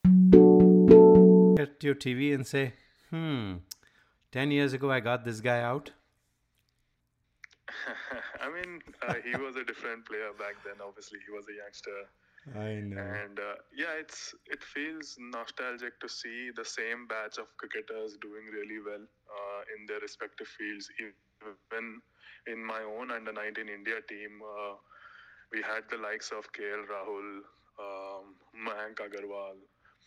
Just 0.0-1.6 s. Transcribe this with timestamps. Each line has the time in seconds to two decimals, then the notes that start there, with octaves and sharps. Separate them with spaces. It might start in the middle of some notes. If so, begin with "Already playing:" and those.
0.05 F#3
0.32 B3 D4 F#4 A4
0.60 F#3
0.88 B3 D4 F#4 A4
1.15 F#3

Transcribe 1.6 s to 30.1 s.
at your TV and say, hmm, ten years ago I got this guy out? I mean, uh, he was a different player back then. Obviously, he was a youngster. I know. and uh, yeah it's it feels nostalgic to see the same batch of cricketers doing really well uh, in their respective fields even in my own under 19 india team uh, we had the likes of kl rahul um, mayank agarwal